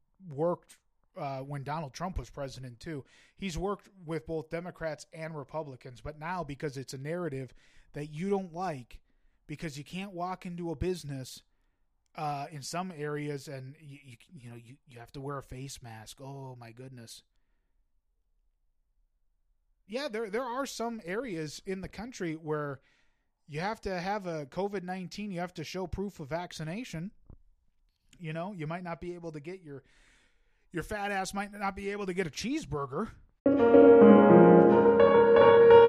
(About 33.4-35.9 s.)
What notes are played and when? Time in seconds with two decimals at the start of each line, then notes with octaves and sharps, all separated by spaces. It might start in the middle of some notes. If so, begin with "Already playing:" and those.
33.46 C#4
33.59 A#3
33.74 C#4
33.87 A#3
34.01 G#3
34.10 C#4
34.15 A#3
34.30 F3
34.44 G#3
34.57 C#4
34.72 A#4
34.85 A#4
35.00 C#5
35.14 A#4
35.36 C#5
35.41 A#4
35.70 A#4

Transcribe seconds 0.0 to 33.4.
worked uh, when Donald Trump was president too. He's worked with both Democrats and Republicans, but now because it's a narrative that you don't like, because you can't walk into a business uh, in some areas and you, you, you know you, you have to wear a face mask. Oh my goodness. Yeah, there there are some areas in the country where you have to have a COVID nineteen. You have to show proof of vaccination. You know, you might not be able to get your your fat ass might not be able to get a cheeseburger,